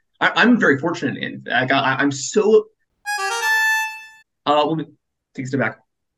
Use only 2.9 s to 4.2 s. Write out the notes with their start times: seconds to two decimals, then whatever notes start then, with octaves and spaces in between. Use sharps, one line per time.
3.07 G#5
3.18 G4
3.30 A#4
3.41 A5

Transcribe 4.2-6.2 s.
Uh, let me take a step back.